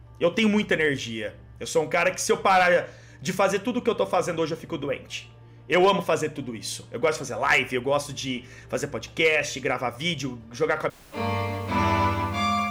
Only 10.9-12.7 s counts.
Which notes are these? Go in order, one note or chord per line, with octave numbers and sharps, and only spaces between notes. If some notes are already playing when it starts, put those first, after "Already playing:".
G2 A3 A#3 D4
E2 G2 G3 B3 D4 E4
G#3 C#5 F5 D6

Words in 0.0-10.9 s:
Eu tenho muita energia. Eu sou um cara que se eu parar de fazer tudo o que eu tô fazendo hoje, eu fico doente. Eu amo fazer tudo isso. Eu gosto de fazer live, eu gosto de fazer podcast, gravar vídeo, jogar com a